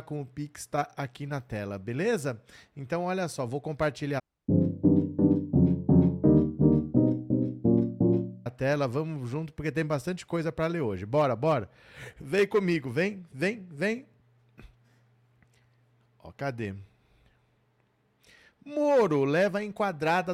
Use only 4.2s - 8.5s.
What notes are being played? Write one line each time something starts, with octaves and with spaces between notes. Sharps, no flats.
G2 D3 F3 G#3 C4
F#2 D#3 G3 B3 D4
F#2 D#3 G3 B3 D4
F2 C#3 F#3
F2 C#3 F#3
D#2 D3 G3 A#3 D#4
D#2 D3 G3 A#3 D#4
B2 G3 C4 D#4
B2 G3 C4 D#4
A#2 F#3 A#3 C#4 F4
A#2 F#3 A#3 C#4 F4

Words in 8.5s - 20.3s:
a tela, vamos junto, porque tem bastante coisa para ler hoje. Bora, bora. Vem comigo, vem, vem, vem. Ó, cadê? Moro leva a enquadrada